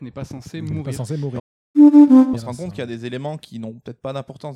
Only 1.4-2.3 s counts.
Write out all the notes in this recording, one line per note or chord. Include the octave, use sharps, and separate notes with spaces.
D4
D4
C4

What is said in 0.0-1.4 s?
n'est pas censé mourir. Pas censé mourir.